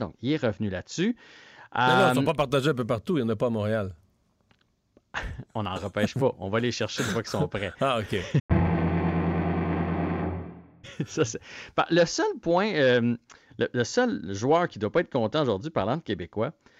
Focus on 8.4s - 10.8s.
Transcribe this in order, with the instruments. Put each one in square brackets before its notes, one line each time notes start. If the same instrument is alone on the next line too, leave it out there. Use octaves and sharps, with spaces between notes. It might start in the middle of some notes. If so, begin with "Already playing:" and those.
[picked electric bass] F2 B2 E3 F3